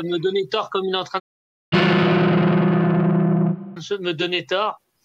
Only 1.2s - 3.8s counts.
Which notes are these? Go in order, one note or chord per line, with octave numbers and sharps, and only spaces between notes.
E3 G3 F4 F#4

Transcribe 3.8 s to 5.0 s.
de me donner tort,